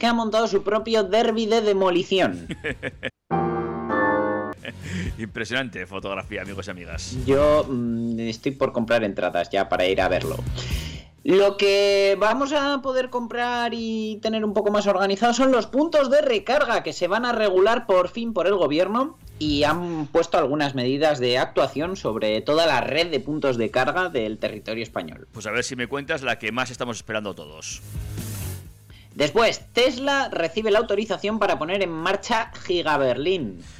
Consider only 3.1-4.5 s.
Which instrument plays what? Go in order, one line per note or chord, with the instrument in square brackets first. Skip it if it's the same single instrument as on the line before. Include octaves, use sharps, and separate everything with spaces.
[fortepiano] E2 G4 G5 [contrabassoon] A#2
[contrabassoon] D2 [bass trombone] G#2 [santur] A3 D4 A5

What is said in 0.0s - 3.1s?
que ha montado su propio derby de demolición.